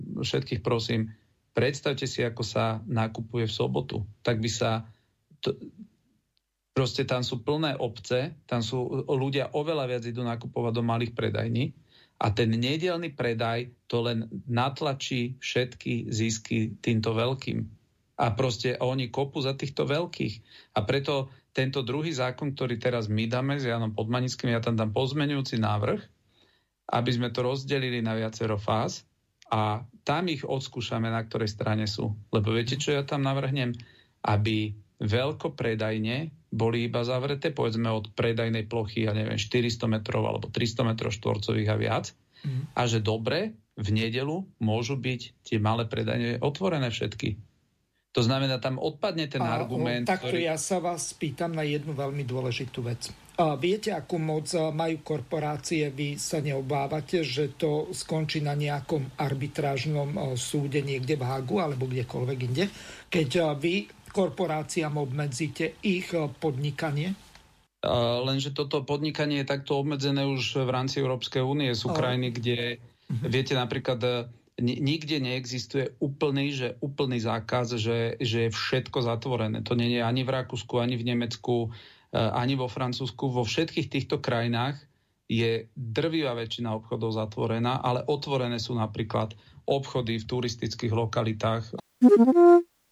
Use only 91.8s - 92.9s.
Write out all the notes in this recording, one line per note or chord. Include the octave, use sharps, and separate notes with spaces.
B3
G#4
A#3
C4
F4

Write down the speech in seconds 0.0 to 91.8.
všetkých prosím, predstavte si, ako sa nakupuje v sobotu. Tak by sa to, Proste tam sú plné obce, tam sú ľudia oveľa viac idú nakupovať do malých predajní a ten nedelný predaj to len natlačí všetky zisky týmto veľkým. A proste oni kopu za týchto veľkých. A preto tento druhý zákon, ktorý teraz my dáme s Janom Podmanickým, ja tam dám pozmenujúci návrh, aby sme to rozdelili na viacero fáz a tam ich odskúšame, na ktorej strane sú. Lebo viete, čo ja tam navrhnem? Aby veľkopredajne boli iba zavreté, povedzme od predajnej plochy, ja neviem, 400 metrov alebo 300 metrov štvorcových a viac. Mm. A že dobre, v nedelu môžu byť tie malé predajne otvorené všetky. To znamená, tam odpadne ten a, argument. Takto ktorý... ja sa vás pýtam na jednu veľmi dôležitú vec. A viete, akú moc majú korporácie? Vy sa neobávate, že to skončí na nejakom arbitrážnom súde niekde v Hagu alebo kdekoľvek inde, keď vy korporáciám obmedzíte ich podnikanie? Lenže toto podnikanie je takto obmedzené už v rámci Európskej únie. Sú krajiny, kde, uh-huh. viete, napríklad, nikde neexistuje úplný, že úplný zákaz, že, že je všetko zatvorené. To nie je ani v Rakúsku, ani v Nemecku, eh, ani vo Francúzsku. Vo všetkých týchto krajinách je drvivá väčšina obchodov zatvorená, ale otvorené sú napríklad obchody v turistických lokalitách,